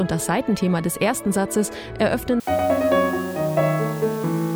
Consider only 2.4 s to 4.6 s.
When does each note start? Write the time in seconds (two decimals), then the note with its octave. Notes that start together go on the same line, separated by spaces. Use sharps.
2.47 F#2 D#5 F#5
2.59 D#5 F#5
2.70 C4 C#5 E5
2.81 D#5
2.91 F#3 C#5
3.13 F#3
3.35 D#3 D#5
3.57 D#3 C#5 E5
3.80 A3
4.02 A3
4.24 E3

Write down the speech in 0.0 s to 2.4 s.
und das Seitenthema des ersten Satzes eröffnen